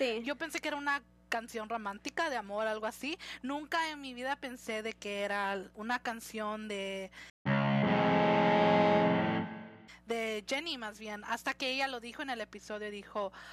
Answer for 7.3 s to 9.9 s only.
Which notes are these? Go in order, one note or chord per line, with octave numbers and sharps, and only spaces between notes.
C#2
F2 A2 G#3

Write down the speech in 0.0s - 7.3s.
yo pensé que era una canción romántica de amor, algo así. Nunca en mi vida pensé de que era una canción de,